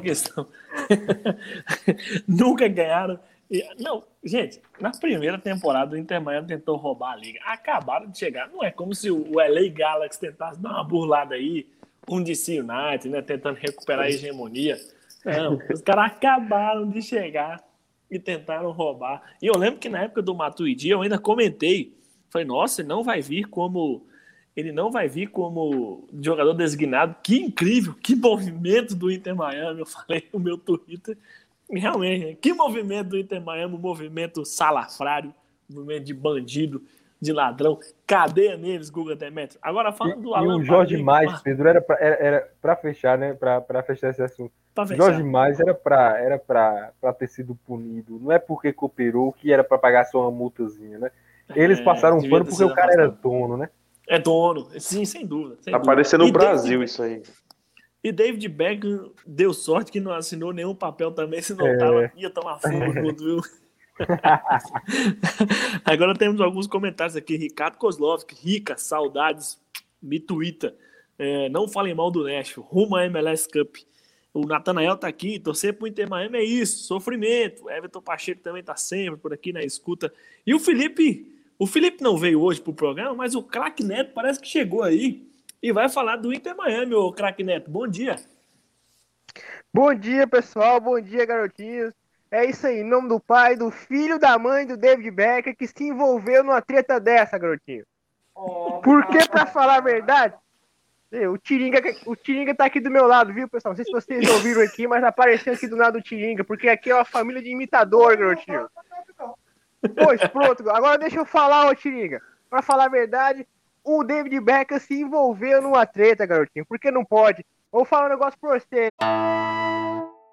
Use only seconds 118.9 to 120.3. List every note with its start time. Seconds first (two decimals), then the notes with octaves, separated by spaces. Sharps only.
119.01 A2 E4 E5 B5